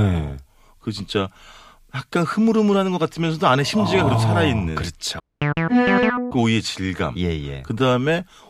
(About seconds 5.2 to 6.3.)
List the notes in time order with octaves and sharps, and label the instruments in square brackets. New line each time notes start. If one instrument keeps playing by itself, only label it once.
[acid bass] D3
E3
[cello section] B3
[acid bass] G3
A3
B3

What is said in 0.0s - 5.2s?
네. 그 진짜 약간 흐물흐물하는 것 같으면서도 안에 심지가 아, 그래도 살아있는 그렇죠.